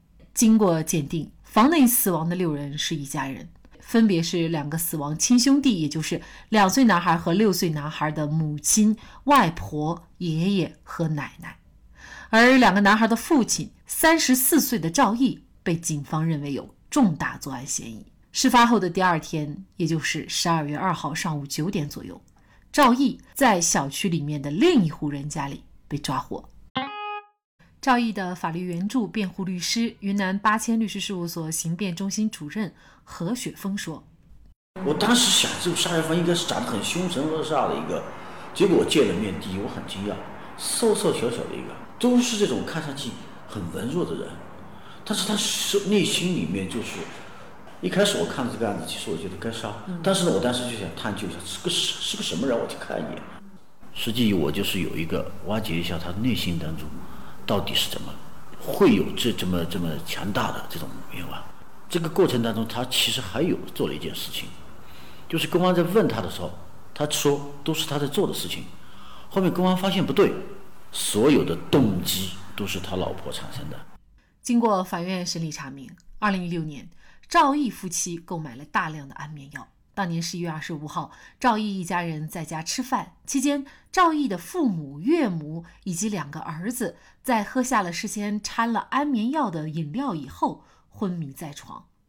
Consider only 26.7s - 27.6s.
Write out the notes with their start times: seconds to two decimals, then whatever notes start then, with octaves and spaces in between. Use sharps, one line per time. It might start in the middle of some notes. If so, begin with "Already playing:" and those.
26.77 C4
26.82 C#4
26.87 G#4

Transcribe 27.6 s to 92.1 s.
赵毅的法律援助辩护律师、云南八千律师事务所刑辩中心主任何雪峰说。我当时想，这个杀人犯应该是长得很凶神恶煞的一个，结果我见了面，第一我很惊讶，瘦瘦小小的一个，都是这种看上去很文弱的人，但是他是内心里面就是，一开始我看到这个案子，其实我觉得该杀，但是呢，我当时就想探究一下是个是是个什么人，我去看一眼。实际我就是有一个挖掘一下他内心当中到底是怎么会有这这么这么强大的这种愿望。这个过程当中，他其实还有做了一件事情。就是公安在问他的时候，他说都是他在做的事情。后面公安发现不对，所有的动机都是他老婆产生的。经过法院审理查明，二零一六年，赵毅夫妻购买了大量的安眠药。当年十一月二十五号，赵毅一家人在家吃饭期间，赵毅的父母、岳母以及两个儿子在喝下了事先掺了安眠药的饮料以后，昏迷在床。